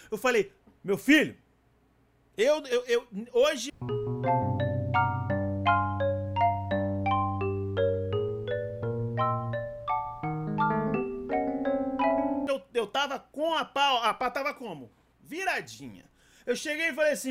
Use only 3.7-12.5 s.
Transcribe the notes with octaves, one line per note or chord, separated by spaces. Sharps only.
B2
A#2 G#4
B2
C3 C5 F5 A5
G2
D5
F#5 A#5 D6 F6
G2 D5
F5 G#5 C6 F6
C#5
F5 A#5
G2 D5
G5
C6
G4
A#4 C#5
A2 G#4
B4 D5
A#2 A#4
D#5 G5 C6 E6
D5
F#5 A5 D6
D#3 F#5
G#3
A5 D6 F6
A3
C4
B3 G4
C#4 A#4 D#5 F#5
C4
C4 C#5
C#4 E5 G#5 B5
C#4
D4